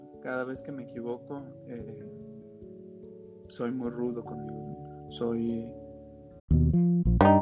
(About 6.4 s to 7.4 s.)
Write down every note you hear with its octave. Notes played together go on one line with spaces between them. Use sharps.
D#2 B2
F3
A#1 F3
G2 G3 D#4